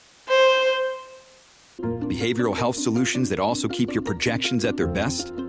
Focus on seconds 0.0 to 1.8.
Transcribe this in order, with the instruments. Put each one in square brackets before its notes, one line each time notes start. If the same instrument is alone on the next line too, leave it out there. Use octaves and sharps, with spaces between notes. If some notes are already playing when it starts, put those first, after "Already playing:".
[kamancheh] C5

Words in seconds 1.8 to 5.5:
Behavioral health solutions that also keep your projections at their best?